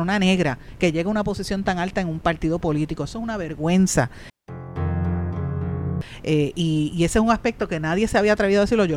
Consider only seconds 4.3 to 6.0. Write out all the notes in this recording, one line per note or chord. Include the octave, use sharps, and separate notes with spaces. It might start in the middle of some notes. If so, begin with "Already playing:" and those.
F1
F2 D#3
F1
F2 C#3
A#1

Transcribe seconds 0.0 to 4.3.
una negra, que llega a una posición tan alta en un partido político. Eso es una vergüenza